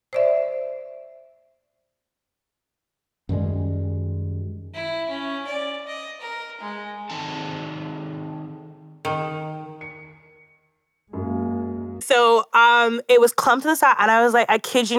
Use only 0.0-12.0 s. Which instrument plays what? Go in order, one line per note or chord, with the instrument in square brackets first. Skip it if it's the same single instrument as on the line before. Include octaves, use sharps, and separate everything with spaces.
[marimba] C5 D5 E5
[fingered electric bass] F#2 D#3 G3 G#3
[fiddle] E4
C#4
D5
D#5
A#4
G#3
[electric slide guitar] D#3 C4 D#4 G#4 A4 A5
[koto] D#3
[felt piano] C#7
[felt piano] F#2 [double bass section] G#3 A#3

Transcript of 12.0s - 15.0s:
So um, it was clumped in the side, and I was like, I kid you